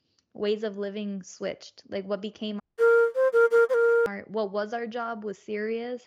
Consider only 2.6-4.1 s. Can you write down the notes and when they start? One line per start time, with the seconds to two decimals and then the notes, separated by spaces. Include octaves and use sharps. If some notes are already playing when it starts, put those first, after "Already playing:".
2.79 A#4
3.15 C5
3.33 A#4
3.51 A#4
3.70 C5
3.74 A#4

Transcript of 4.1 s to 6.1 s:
our what was our job was serious